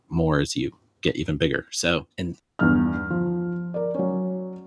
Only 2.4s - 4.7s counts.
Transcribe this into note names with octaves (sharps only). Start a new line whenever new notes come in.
E2 G2 F6
F3
A#4 D5
F#3 C#4